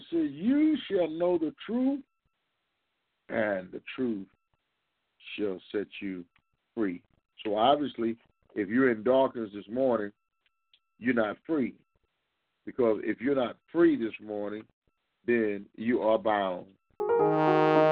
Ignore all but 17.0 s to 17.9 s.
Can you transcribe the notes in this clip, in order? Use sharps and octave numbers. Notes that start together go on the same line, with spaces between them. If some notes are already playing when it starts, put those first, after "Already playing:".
Already playing: F#4 G#4
A#4
D#3 G#4
F#4
D#4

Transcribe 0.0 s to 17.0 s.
says, You shall know the truth, and the truth shall set you free. So obviously, if you're in darkness this morning, you're not free. Because if you're not free this morning, then you are bound.